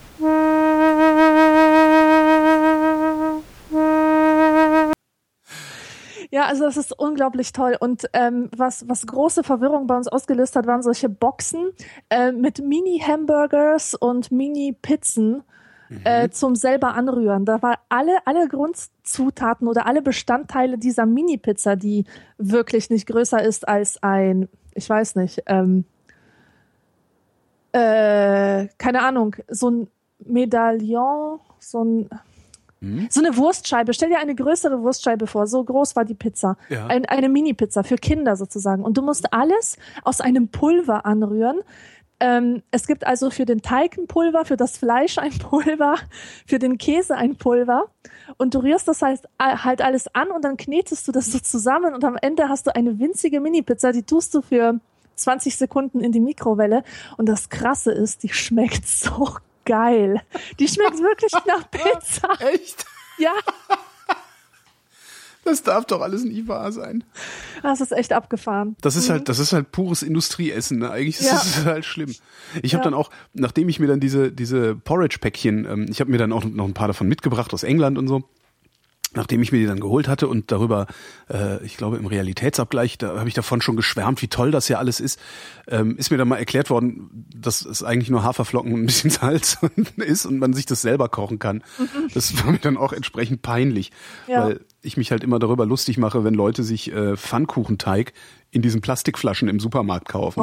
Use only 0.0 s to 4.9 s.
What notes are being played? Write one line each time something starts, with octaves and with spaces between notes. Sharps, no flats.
D#4
D#4